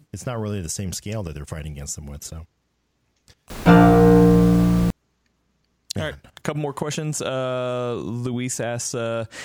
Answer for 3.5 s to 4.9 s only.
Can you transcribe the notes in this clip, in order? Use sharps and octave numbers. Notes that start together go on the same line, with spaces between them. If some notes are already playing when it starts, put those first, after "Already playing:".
A#1 F3 D4 F5 A5